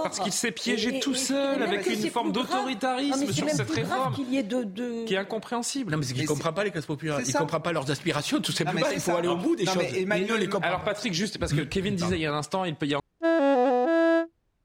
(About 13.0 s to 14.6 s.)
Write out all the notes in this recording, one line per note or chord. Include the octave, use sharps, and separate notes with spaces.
E4
C#4
B3
C#4
B3
E4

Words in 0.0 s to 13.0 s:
Parce qu'il s'est piégé tout seul avec une forme d'autoritarisme sur cette réforme qui est incompréhensible. Non, mais c'est qu'il ne comprend pas les classes populaires. Il ne comprend pas leurs aspirations, tout simplement. il faut aller au bout des choses. Alors Patrick, juste parce que Kevin disait il y a un instant, il, y a